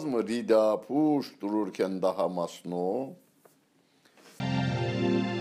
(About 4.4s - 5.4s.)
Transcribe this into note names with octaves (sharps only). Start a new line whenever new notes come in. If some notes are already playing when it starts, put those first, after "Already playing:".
Already playing: F2 C3 G3 F5 G5 A5 A#5
A#2 G3 C4 F4 F5 A5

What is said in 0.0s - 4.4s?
mı rida puş dururken daha masnu?